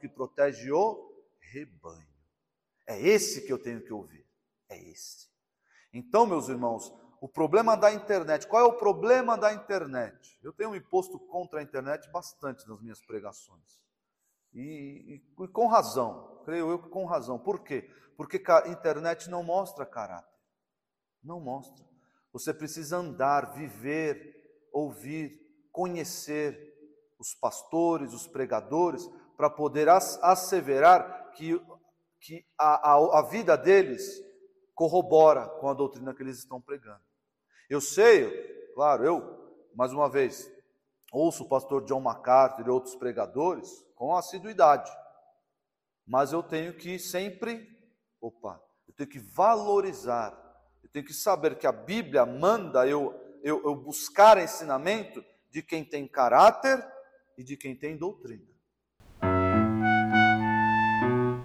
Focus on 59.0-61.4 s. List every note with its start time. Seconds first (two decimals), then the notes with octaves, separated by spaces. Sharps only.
59.23 F#2 E5
59.52 A2
59.83 F#5
60.12 A2 F#5
60.42 A5
61.02 B2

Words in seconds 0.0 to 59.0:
que protege o rebanho. É esse que eu tenho que ouvir. É esse. Então, meus irmãos, o problema da internet. Qual é o problema da internet? Eu tenho me posto contra a internet bastante nas minhas pregações. E, e, e, com razão, creio eu que com razão. Por quê? Porque a internet não mostra caráter. Não mostra. Você precisa andar, viver, ouvir, conhecer os pastores, os pregadores, para poder asseverar que, que a, a, a vida deles corrobora com a doutrina que eles estão pregando. Eu sei, Claro, eu, mais uma vez, ouço o pastor John MacArthur e outros pregadores com assiduidade. Mas eu tenho que sempre, opa, eu tenho que valorizar, eu tenho que saber que a Bíblia manda eu, eu, eu buscar ensinamento de quem tem caráter e de quem tem doutrina.